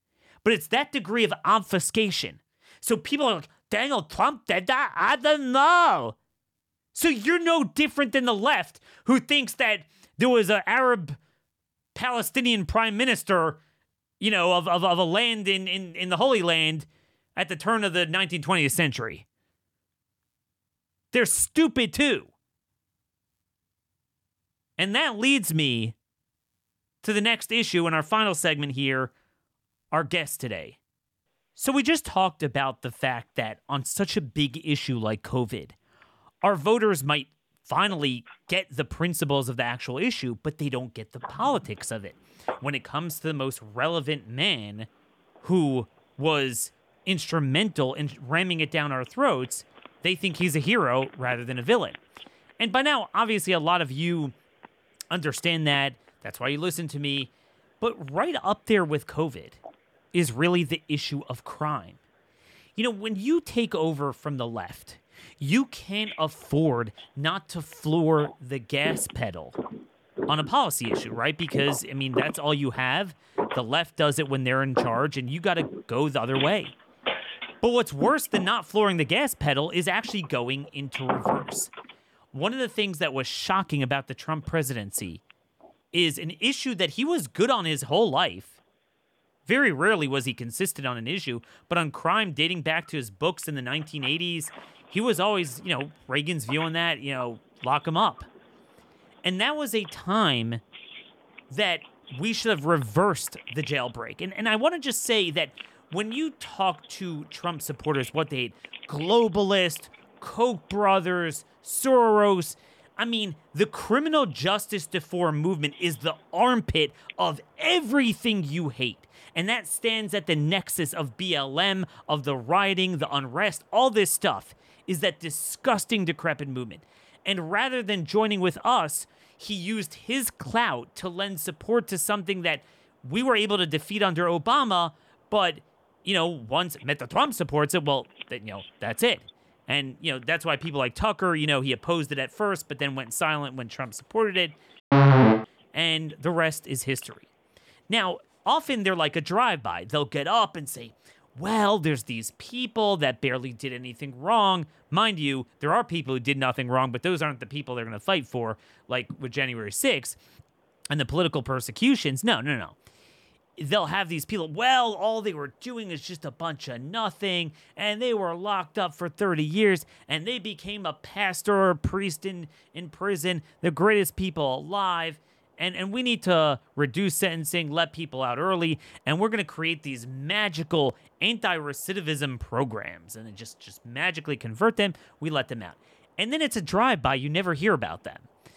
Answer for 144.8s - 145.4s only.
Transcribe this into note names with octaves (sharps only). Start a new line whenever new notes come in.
C#3
C3
A2